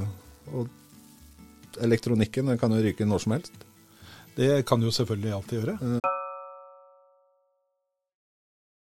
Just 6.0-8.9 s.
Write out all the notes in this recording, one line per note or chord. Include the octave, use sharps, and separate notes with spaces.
C#5 F#5 A#5 D6 E6 D#7